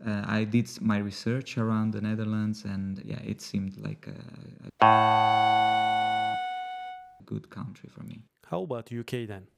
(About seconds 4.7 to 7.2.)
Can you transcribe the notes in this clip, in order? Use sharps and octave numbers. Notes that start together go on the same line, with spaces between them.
A2 F#5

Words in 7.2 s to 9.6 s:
good country for me. How about UK then?